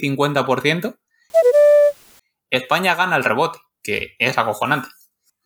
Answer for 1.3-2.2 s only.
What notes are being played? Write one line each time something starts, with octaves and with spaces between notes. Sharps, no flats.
E5
B4
D5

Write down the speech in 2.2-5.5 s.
España gana el rebote, que es acojonante.